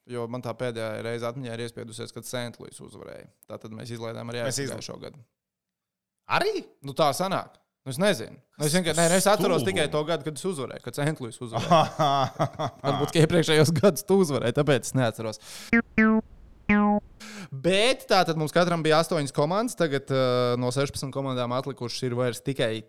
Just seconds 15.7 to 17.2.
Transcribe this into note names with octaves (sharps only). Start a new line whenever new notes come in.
A#3
A3
G#3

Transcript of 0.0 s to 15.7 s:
Jo man tā pēdējā reize atmiņā ir iespiedusies, kad Sentlīs uzvarēja. Tā tad mēs izlaidām arī Mēs aizgājušo gadu. Arī? Nu, tā sanāk. Nu, es nezinu. Nu, es, vienkārši, nē, es atceros tikai to gadu, kad es uzvarēju, kad Sentlīs uzvarēja. Varbūt iepriekšējos gados tu uzvarēji, tāpēc es neatceros.